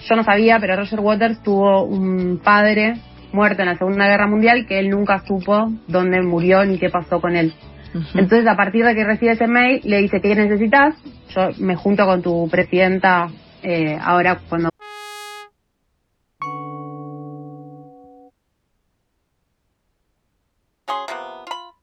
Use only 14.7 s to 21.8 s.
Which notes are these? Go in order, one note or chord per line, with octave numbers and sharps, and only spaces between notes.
G#4
D3 C#4 B4 F#5 C#6
F#3 C#4 G#4 C6
C3 F3 A#3 B3
F4 B5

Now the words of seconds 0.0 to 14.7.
yo no sabía, pero Roger Waters tuvo un padre muerto en la Segunda Guerra Mundial que él nunca supo dónde murió ni qué pasó con él. Entonces, a partir de que recibe ese mail, le dice, ¿qué necesitas? Yo me junto con tu presidenta eh, ahora cuando